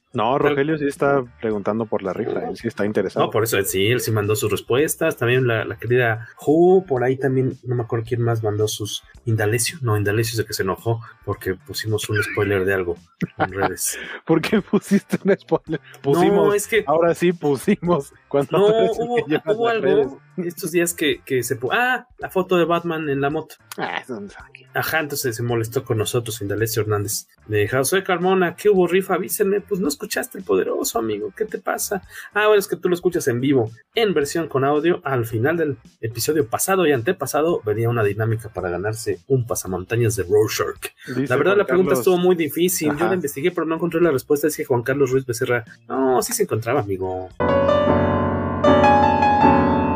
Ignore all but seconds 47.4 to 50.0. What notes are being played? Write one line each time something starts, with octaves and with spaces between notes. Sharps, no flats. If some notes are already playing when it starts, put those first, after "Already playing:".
Already playing: F#1 E2 D3 F#3 C#4 B4 D5
C#5
D5
F#1 E2 D3 F#3 C#4
F#1 E2 D3 F#3 C#4 D5
G#5
A5
G#5
F#1 E2 D3 F#3 C#4 A5